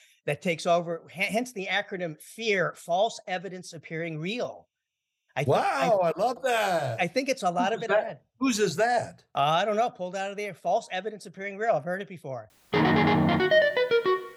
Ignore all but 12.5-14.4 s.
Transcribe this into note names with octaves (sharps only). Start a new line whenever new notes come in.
F#2 D#3 A#3 D#4 G#4
F#4
G#4
G#4
F4
F#4
D#5
D5
B4
A#4
F#4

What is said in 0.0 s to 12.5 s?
that takes over. Hence the acronym FEAR: false evidence appearing real. I wow, I, I, love that. I think it's a lot Who's of it. That? Whose is that? Uh, I don't know. Pulled out of there. False evidence appearing real. I've heard it before.